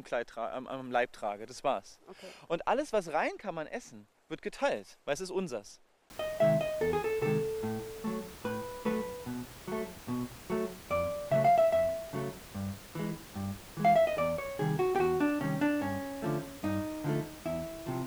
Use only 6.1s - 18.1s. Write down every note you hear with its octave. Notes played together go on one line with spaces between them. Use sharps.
D#5
C3 D#3 G#3 E5
D#5
E2 A4
G#4
A4
C3 D#3 G#3 A4
A2
F#3 A3
A2 B4
F#3 A3 B4
B2
F#3 A3
B2
F#3 A3
F2 D5
C#3 F#3 A3 E5
F5
E5
F2 E5
C#3 F#3 A3
G2
E3 G#3
G2
E3 G#3
F5
E5
D#5
E2 D5
C#5
C3 D#3 G3 G#4
F#4
G4
E2 F#4
D4
C3 D#3 G3 C#4
D4
G2 C#4
D3 F3 A3
G2 D#4
D3 F3 A3
E2 E4
C3 F3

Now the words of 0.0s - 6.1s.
Kleid tra am, am Leib trage, das war's. Okay. Und alles, was rein kann man essen, wird geteilt, weil es ist unsers.